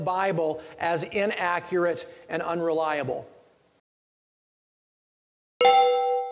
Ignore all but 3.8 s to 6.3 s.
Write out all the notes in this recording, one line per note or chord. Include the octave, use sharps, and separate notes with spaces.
B4 G5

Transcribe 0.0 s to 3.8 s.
Bible as inaccurate and unreliable.